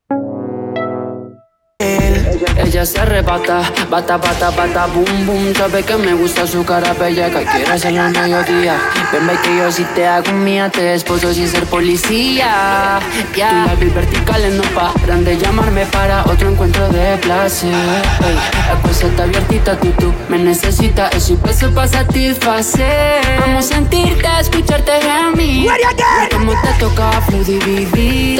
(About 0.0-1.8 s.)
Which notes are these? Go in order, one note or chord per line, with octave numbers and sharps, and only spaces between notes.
G#2 B2 C#4
E5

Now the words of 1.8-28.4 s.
él. Ella se arrebata, bata, bata, bata, boom, boom Sabe que me gusta su cara bella Que quiere hacerlo al mediodía Ven, ve que yo si te hago mía Te desposo sin ser policía. Ya, Tus labios verticales no paran de llamarme Para otro encuentro de placer. Ey, la cosa está abiertita, tú, tú Me necesitas, es un beso para satisfacer. Vamos a sentirte, escucharte gemir Como te toca flow dividir.